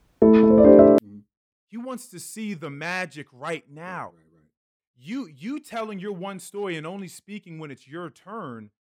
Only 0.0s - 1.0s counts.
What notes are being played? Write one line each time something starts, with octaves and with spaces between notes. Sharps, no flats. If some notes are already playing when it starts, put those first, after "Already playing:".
A3 E4 A4
A3
C5
D5
D4 G4 C5
C5 E5